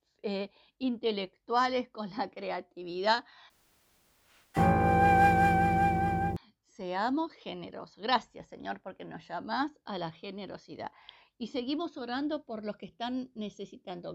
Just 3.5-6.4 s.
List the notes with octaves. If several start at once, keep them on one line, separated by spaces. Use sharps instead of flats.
A1 F2 G5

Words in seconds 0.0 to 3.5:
eh, intelectuales, con la creatividad.